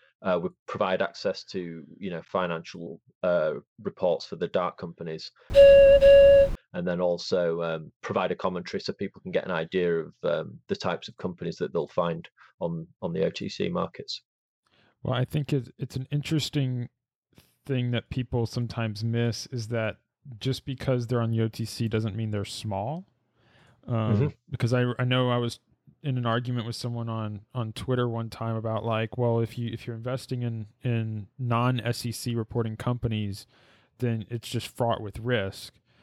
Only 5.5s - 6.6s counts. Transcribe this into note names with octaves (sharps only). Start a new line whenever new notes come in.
C#5
C#5